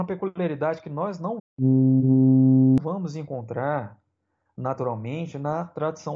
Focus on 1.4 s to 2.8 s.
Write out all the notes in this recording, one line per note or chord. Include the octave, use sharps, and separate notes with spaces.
C3
C3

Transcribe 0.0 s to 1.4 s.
peculiaridade que nós não